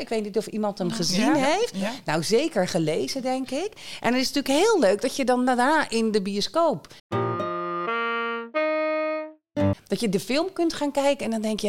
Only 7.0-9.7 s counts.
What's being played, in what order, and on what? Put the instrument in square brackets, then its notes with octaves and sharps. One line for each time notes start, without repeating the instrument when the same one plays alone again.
[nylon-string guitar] A#2 E4 G4 [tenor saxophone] F3
[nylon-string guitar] D#5
[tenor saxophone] A#3
D#4
[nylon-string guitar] G2 D3 D4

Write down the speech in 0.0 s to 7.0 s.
Ik weet niet of iemand hem gezien Ja, heeft. ja. Nou, zeker gelezen, denk ik. En het is natuurlijk heel leuk dat je dan daarna in de bioscoop...